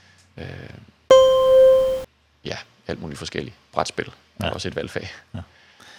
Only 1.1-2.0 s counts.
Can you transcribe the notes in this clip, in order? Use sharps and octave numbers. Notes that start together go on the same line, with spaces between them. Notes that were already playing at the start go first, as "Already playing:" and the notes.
C5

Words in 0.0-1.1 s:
øh,